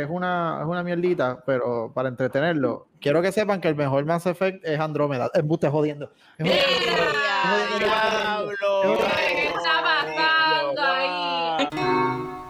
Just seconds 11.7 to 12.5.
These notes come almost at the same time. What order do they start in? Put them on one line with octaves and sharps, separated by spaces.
D#3 F#4 C3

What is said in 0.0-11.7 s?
es una, es una mierdita, pero para entretenerlo, quiero que sepan que el mejor Mass Effect es Andrómeda. Embuste jodiendo. Es jodiendo. Diablo. ¿Qué está pasando ahí?